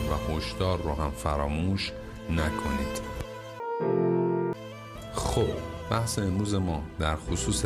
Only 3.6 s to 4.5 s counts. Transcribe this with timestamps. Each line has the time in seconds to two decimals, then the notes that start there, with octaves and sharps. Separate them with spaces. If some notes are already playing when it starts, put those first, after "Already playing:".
Already playing: A#4
3.80 C3 F3 A3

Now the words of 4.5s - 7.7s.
خب بحث امروز ما در خصوص